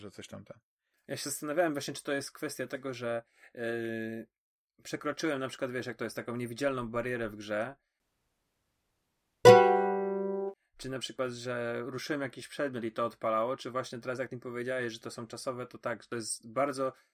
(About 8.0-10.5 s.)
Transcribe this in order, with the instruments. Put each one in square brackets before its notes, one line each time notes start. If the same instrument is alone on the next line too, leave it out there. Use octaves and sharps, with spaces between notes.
[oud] G3 F#4 B4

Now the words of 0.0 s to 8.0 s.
że coś tam tam. Ja się zastanawiałem właśnie, czy to jest kwestia tego, że yy, przekroczyłem na przykład, wiesz, jak to jest taką niewidzialną barierę w grze,